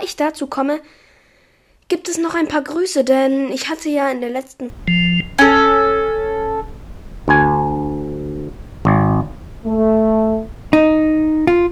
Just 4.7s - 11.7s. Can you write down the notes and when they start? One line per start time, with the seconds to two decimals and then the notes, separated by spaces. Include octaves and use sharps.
4.88 F3
5.38 C#4 A4
7.28 D2 G#5
8.85 G#1
9.66 A3
10.73 D#4
11.47 F4